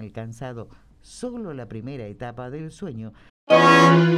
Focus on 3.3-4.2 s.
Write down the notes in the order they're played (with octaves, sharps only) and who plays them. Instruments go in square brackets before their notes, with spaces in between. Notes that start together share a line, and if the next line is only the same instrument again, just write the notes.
[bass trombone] E2 [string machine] E3 F4 B4 [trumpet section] C#4 [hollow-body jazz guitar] D#5